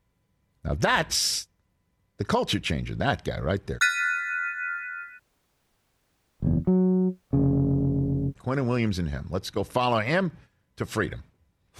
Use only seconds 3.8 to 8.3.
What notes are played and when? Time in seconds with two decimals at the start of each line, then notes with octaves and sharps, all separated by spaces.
3.81 F6 F#6 A6 B6 D#7
6.42 F#1 E2
6.67 F#3
7.33 F1 C#3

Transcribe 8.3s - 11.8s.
Quinnen Williams and him. Let's go follow him to freedom.